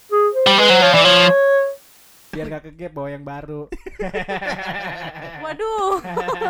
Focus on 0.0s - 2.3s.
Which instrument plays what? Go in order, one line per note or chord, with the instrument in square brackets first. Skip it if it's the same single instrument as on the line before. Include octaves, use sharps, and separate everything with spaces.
[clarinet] G#4
C5
[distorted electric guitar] G3
[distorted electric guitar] G#3 [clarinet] B4
[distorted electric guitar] F#3 [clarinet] C5
[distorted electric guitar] F3 [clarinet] C#5
[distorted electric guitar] E3 [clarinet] D5
[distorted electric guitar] F3 [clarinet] C#5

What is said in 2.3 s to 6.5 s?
biar gak kegep bawa yang baru waduh